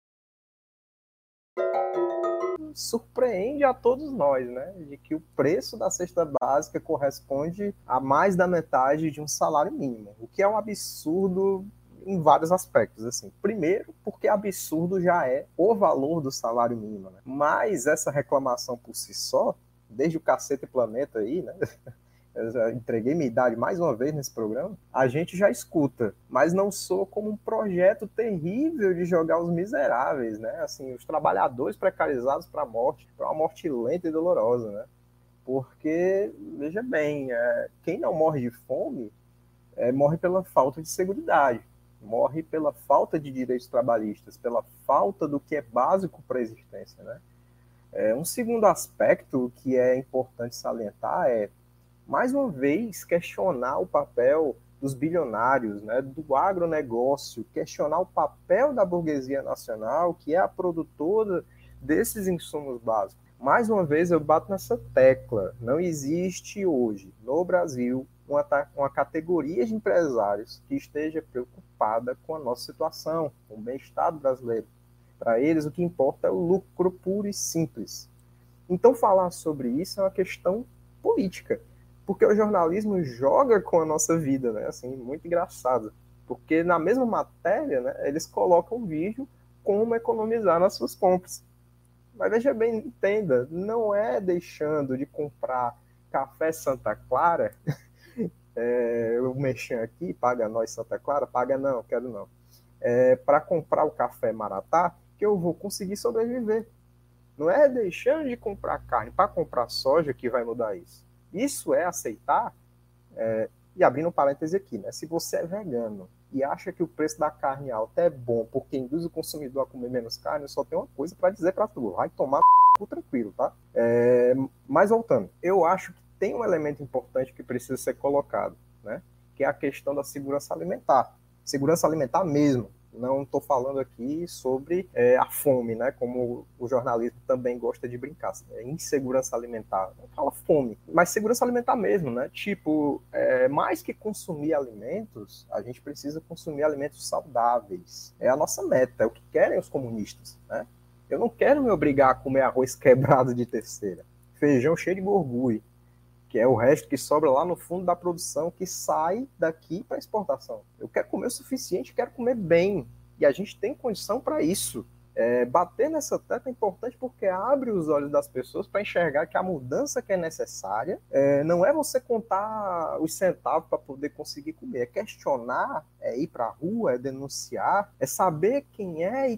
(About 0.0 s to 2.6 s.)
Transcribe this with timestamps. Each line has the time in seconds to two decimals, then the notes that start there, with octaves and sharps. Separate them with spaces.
1.57 F#4 A4 B4 C#5 D5 E5
1.73 A#4 C#5 F5 G5 G#5
1.94 F4 A#4 D#5
2.10 E5
2.23 A4 A#4 E5 D#6
2.40 F#4 A#4 C6